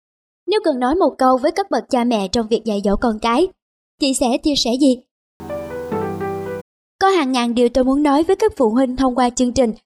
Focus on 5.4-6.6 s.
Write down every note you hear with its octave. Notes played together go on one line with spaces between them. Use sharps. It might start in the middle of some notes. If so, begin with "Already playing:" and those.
Already playing: E2 D3 G3
D5
B4
G2 E3 B3 A4
G4
G4
B4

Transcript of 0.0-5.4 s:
Nếu cần nói một câu với các bậc cha mẹ trong việc dạy dỗ con cái, chị sẽ chia sẻ gì?